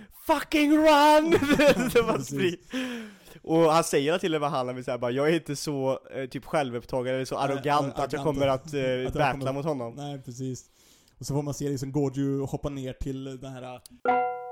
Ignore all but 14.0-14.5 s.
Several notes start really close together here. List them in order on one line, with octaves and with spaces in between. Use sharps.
B4 F#5 B5